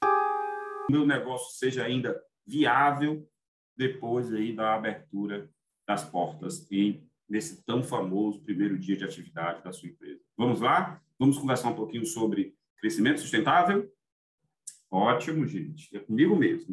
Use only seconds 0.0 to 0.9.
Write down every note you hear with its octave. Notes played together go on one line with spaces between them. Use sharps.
G4 G#4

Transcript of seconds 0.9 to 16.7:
meu negócio seja ainda viável depois aí da abertura das portas em nesse tão famoso primeiro dia de atividade da sua empresa. Vamos lá? Vamos conversar um pouquinho sobre crescimento sustentável? Ótimo, gente. É comigo mesmo.